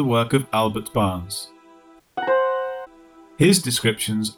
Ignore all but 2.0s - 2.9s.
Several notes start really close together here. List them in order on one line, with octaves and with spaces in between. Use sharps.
F#5 A#5 C5